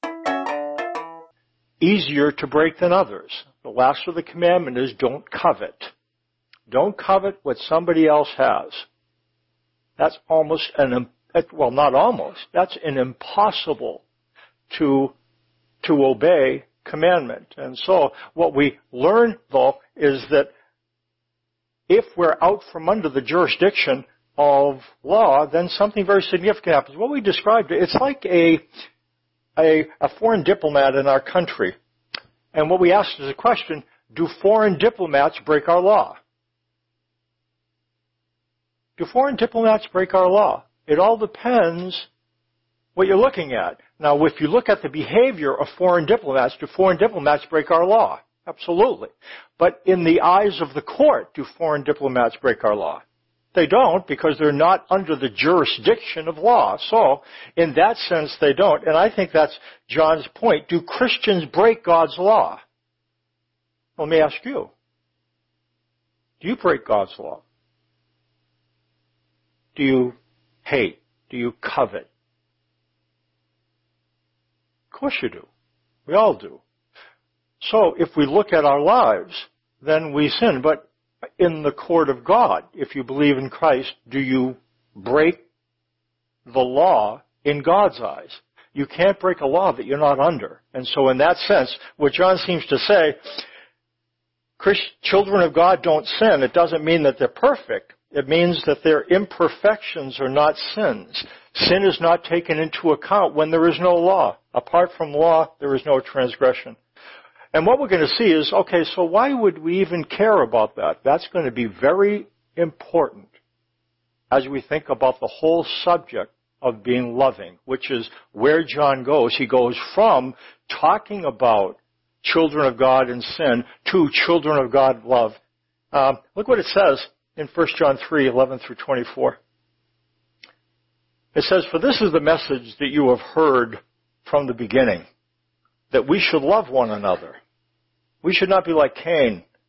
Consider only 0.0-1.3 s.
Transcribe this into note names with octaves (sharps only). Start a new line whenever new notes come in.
E4
C#4 F#4 E5
D3 A#5
F4 E5
E3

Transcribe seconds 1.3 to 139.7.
easier to break than others. The last of the commandment is don't covet. Don't covet what somebody else has. That's almost an, well not almost, that's an impossible to, to obey commandment. And so what we learn though is that if we're out from under the jurisdiction of law, then something very significant happens. What we described, it's like a, a, a foreign diplomat in our country. And what we asked is a question, do foreign diplomats break our law? Do foreign diplomats break our law? It all depends what you're looking at. Now, if you look at the behavior of foreign diplomats, do foreign diplomats break our law? Absolutely. But in the eyes of the court, do foreign diplomats break our law? They don't because they're not under the jurisdiction of law. So, in that sense, they don't. And I think that's John's point. Do Christians break God's law? Let me ask you. Do you break God's law? Do you hate? Do you covet? Of course you do. We all do. So if we look at our lives, then we sin. But in the court of God, if you believe in Christ, do you break the law in God's eyes? You can't break a law that you're not under. And so in that sense, what John seems to say, children of God don't sin. It doesn't mean that they're perfect. It means that their imperfections are not sins. Sin is not taken into account when there is no law. Apart from law, there is no transgression. And what we're going to see is, okay, so why would we even care about that? That's going to be very important as we think about the whole subject of being loving, which is where John goes. He goes from talking about children of God and sin to children of God love. Um, look what it says in 1 John 3, 11 through 24. It says, For this is the message that you have heard from the beginning that we should love one another. We should not be like Cain,